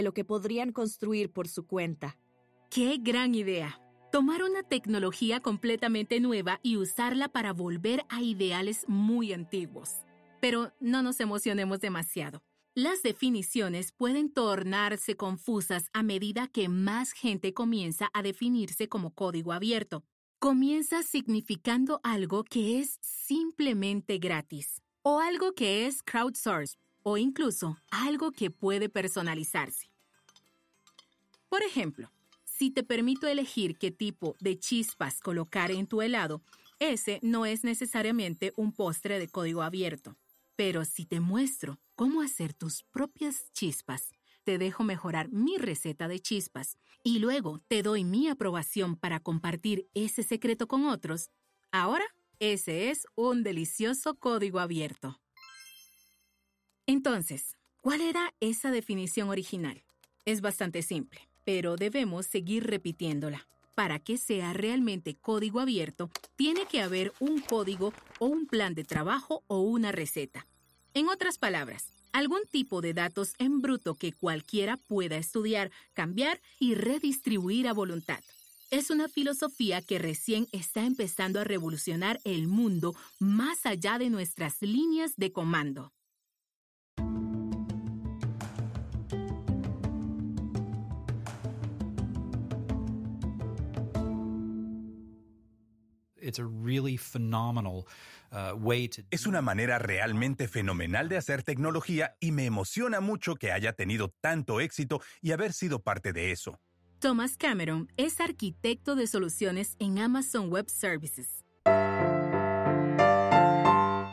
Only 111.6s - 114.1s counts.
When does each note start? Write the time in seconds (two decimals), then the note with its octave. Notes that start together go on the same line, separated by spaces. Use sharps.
111.66 G2 E5
111.99 D3 F3
112.32 G2
112.65 D3 F3
112.98 G2 D5 F5
113.31 D3 F3 F5 A5
113.65 G2 A5 C6